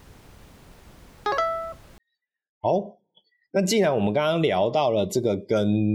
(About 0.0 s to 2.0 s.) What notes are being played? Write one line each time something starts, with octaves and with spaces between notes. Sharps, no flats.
G#4
C#5
E5